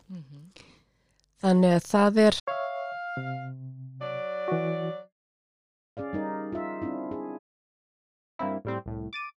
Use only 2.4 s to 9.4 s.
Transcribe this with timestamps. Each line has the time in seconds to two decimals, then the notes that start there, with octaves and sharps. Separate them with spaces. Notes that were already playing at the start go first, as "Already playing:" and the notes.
2.48 C#5 E5 F5
3.17 C3
4.02 F#3 D5
4.48 E3 F#4
5.97 C#4 G#4 D5 F5
6.13 G3 D#4 A#4
6.53 F4 E5
6.82 C4 D4 E4
7.11 G#4
8.39 G2 A#3 C4 E4
8.65 A2 G3 C4
8.86 C2 A2
9.13 D6 A6 D#7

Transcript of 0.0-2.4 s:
Mm -hmm. Þannig að það er